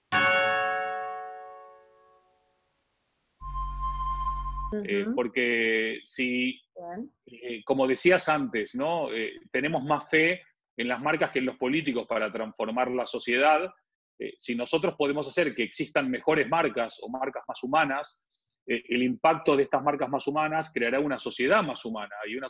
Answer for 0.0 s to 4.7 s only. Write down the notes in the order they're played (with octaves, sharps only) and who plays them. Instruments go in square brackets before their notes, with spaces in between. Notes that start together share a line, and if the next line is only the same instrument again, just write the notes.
[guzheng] F#4 A4 C#5
[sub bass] F#1 [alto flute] C6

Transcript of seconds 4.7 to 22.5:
porque si, como decías antes, ¿no? tenemos más fe en las marcas que en los políticos para transformar la sociedad, si nosotros podemos hacer que existan mejores marcas o marcas más humanas, eh, el impacto de estas marcas más humanas creará una sociedad más humana y una